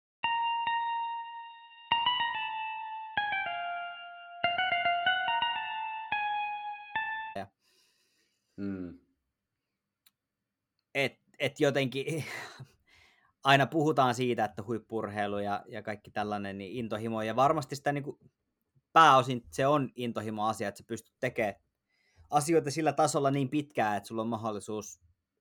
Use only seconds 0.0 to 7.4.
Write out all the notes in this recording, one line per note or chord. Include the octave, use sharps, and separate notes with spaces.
A#5
A#5
A#5
B5
A#5
A5
G#5
G5
F5
F5
F#5
F5
F5
F#5
A#5
A#5
A5
G#5
A5